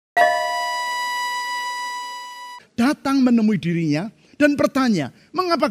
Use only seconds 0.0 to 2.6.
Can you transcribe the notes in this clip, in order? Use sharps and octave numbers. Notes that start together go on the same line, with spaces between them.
D#5 F5 B5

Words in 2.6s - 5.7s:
datang menemui dirinya dan bertanya, mengapa